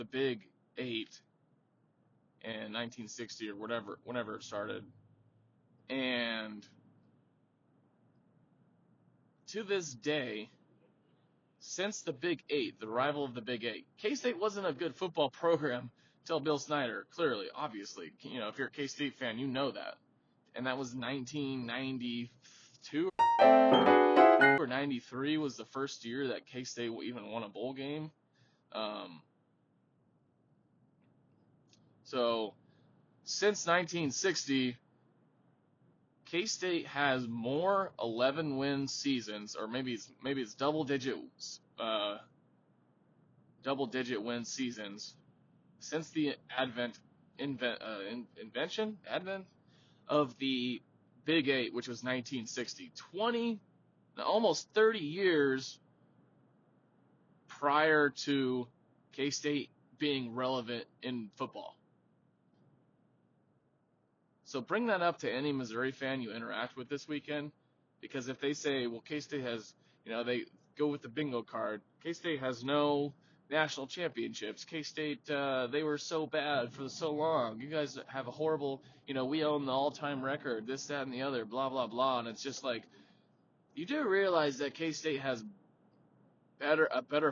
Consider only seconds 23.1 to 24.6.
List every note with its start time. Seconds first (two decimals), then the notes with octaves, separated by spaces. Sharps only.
23.19 A#5
23.39 A3 C4 D5 E5 G5
23.72 D#1 G3 B3 C4 G#4 G7
23.86 D4 F#4 G#4 B4
24.16 E4 F4 G#4 C5 E5 F#5
24.39 C#3 G#5 F#6 A#6 C7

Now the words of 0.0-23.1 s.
Big Eight in 1960 or whatever, whenever it started, and to this day, since the Big Eight, the rival of the Big Eight, K State wasn't a good football program till Bill Snyder. Clearly, obviously, you know, if you're a K State fan, you know that. And that was 1992